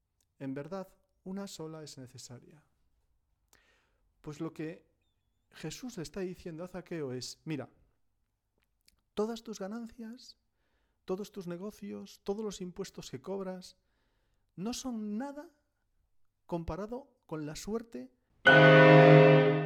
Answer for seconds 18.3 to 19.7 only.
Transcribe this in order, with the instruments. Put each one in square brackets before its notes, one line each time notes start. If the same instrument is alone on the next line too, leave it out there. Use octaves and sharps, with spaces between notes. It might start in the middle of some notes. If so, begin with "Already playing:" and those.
[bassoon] C3 [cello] D#3 [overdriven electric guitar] G#4 F5 [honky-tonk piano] F#6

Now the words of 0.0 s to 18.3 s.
En verdad, una sola es necesaria. Pues lo que Jesús le está diciendo a Zaqueo es, mira, todas tus ganancias, todos tus negocios, todos los impuestos que cobras, no son nada comparado con la suerte